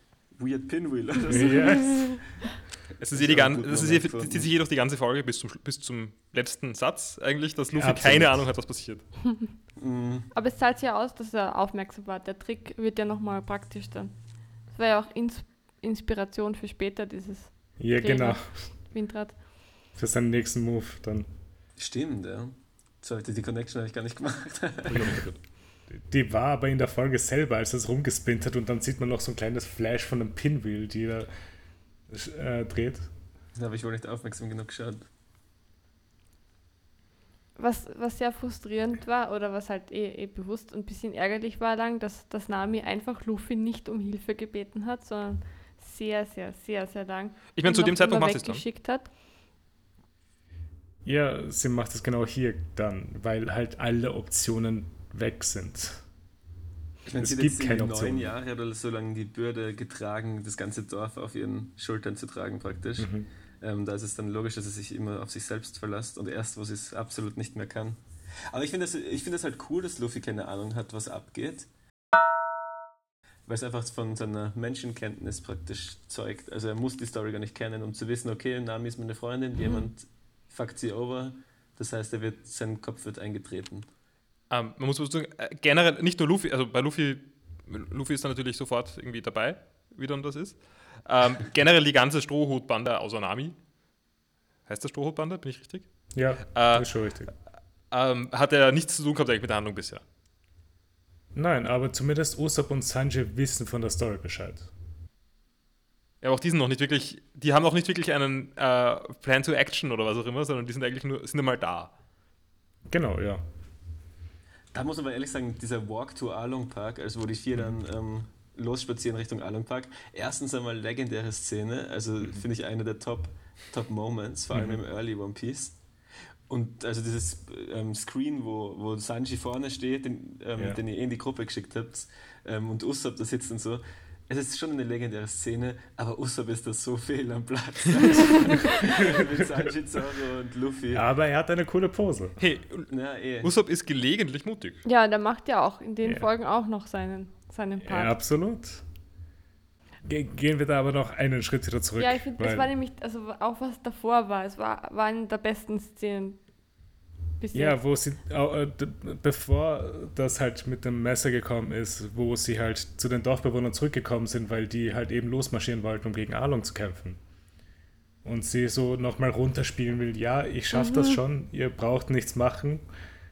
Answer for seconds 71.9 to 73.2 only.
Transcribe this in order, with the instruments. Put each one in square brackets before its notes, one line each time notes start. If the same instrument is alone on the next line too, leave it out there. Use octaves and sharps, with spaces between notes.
[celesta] E5 A#5 D6 E6 F#6